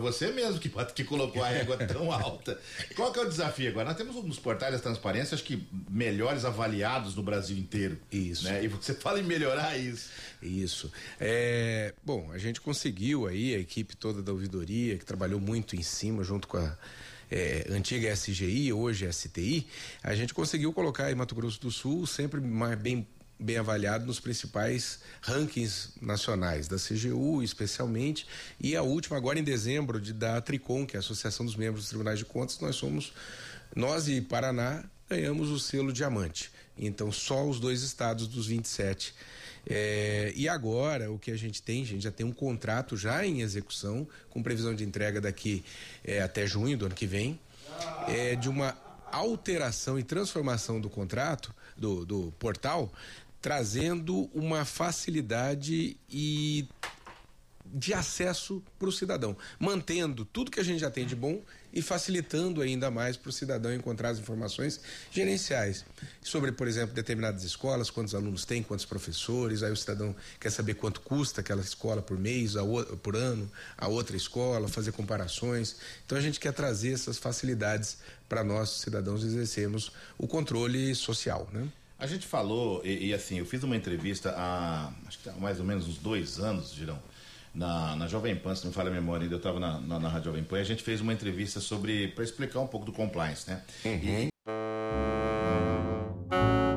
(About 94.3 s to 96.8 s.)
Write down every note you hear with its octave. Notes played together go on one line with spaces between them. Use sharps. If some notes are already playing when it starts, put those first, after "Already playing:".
A2
C#2
G1 F2
A1 F#3 C#4